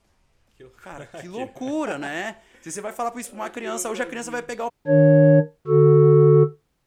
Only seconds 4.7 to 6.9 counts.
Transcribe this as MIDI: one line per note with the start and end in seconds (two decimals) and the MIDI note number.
4.87 5.39 51
4.87 5.39 62
4.87 5.39 73
5.67 6.43 50
5.67 6.43 66
5.67 6.43 69